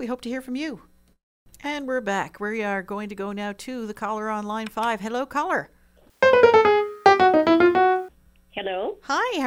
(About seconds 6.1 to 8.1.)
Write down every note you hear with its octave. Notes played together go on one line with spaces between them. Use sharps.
C5
B4
A#4
A4
G#4
G4
F#4
D#4
E4
F4
F#4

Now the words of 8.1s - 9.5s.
Hello. Hi, how